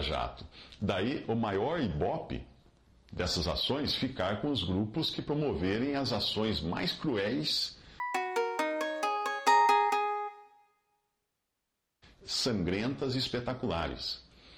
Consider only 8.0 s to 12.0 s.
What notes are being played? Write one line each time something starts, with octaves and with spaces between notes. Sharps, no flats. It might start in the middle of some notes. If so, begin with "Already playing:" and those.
Already playing: B5
F#4
A#4
D#4
C#5
G#4
C#5
G#4 A#5
G#4
G#4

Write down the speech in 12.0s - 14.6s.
sangrentas e espetaculares.